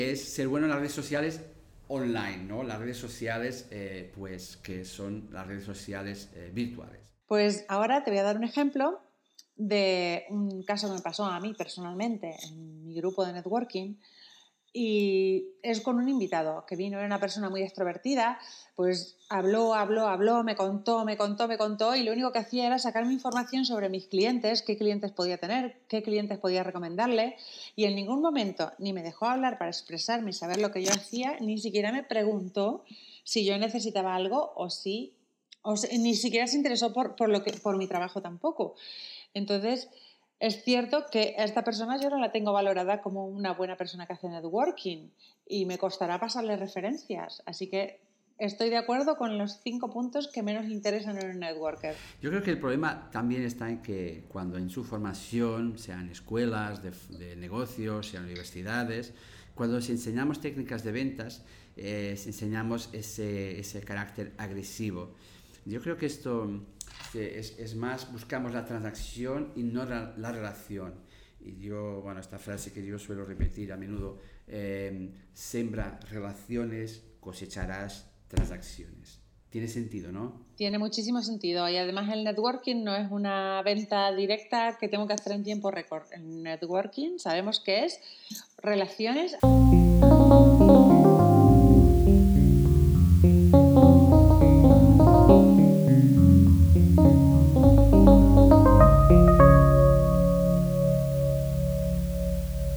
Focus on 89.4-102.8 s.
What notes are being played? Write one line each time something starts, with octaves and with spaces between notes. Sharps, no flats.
A#1 C4
F3
A#2 C#4
D#4
C#4
A#1 C#4
G3 D#4
C#4
C4
D#3 F4
G4
G#2 F4
A#1
D#2
G3
C#3
D#2
F2
F3
C#3 C#4
C4
F2 C#4
A#1 D#4
D#4
D#3 C#4
C4
G#2 C#4
A#1 D#4
F4
D#4
G3 C#4
D#3
C3
F2
D#2
F3
D#4
C#3 C#4
D#2
C4
G#1 C#4
C#4
G3 D#4
C#4
G2
C#4
G#1 D#4
C5
C#2 D#5
F3
D#5
C#3 C#5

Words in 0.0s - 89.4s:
es ser bueno en las redes sociales online, ¿no? Las redes sociales, eh, pues, que son las redes sociales eh, virtuales. Pues ahora te voy a dar un ejemplo de un caso que me pasó a mí personalmente en mi grupo de networking y es con un invitado que vino, era una persona muy extrovertida, pues habló, habló, habló, me contó, me contó, me contó y lo único que hacía era sacarme información sobre mis clientes, qué clientes podía tener, qué clientes podía recomendarle y en ningún momento ni me dejó hablar para expresarme y saber lo que yo hacía, ni siquiera me preguntó si yo necesitaba algo o si, ni siquiera se interesó por, por, lo que, por mi trabajo tampoco. Entonces, es cierto que esta persona yo no la tengo valorada como una buena persona que hace networking y me costará pasarle referencias. Así que estoy de acuerdo con los cinco puntos que menos interesan en un networker. Yo creo que el problema también está en que cuando en su formación, sean escuelas de, negocios, sean universidades, cuando les enseñamos técnicas de ventas, eh, enseñamos ese, ese carácter agresivo. Yo creo que esto es, es, más, buscamos la transacción y no la, relación. Y yo, bueno, esta frase que yo suelo repetir a menudo, eh, sembra relaciones, cosecharás transacciones. Tiene sentido, ¿no? Tiene muchísimo sentido y además el networking no es una venta directa que tengo que hacer en tiempo récord. El networking sabemos que es relaciones